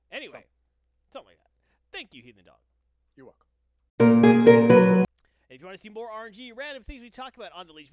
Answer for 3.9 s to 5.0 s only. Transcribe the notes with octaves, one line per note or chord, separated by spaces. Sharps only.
A#2 A#4
A#3 G#4
A#2 A#4
F#3 B4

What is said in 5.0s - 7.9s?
If you want to see more RNG, random things we talk about on the Legion